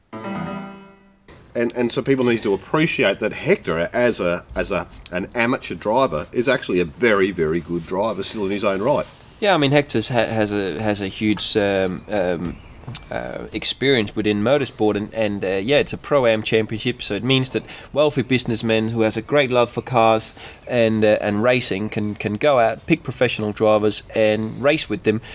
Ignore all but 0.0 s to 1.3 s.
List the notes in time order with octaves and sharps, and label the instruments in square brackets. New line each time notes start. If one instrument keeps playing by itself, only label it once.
[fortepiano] A2
G3
E2
G3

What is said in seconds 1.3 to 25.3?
and and so people need to appreciate that Hector, as a as a an amateur driver, is actually a very very good driver still in his own right. Yeah, I mean Hector's ha- has a has a huge um, um, uh, experience within motorsport, and and uh, yeah, it's a pro am championship, so it means that wealthy businessmen who has a great love for cars and uh, and racing can can go out pick professional drivers and race with them,